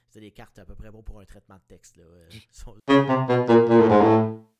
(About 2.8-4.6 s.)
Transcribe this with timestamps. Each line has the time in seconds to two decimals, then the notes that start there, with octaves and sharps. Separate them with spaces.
2.89 C#3
3.09 C3
3.29 B2
3.49 A#2
3.69 A#2
3.79 A2
3.90 G#2
4.01 A2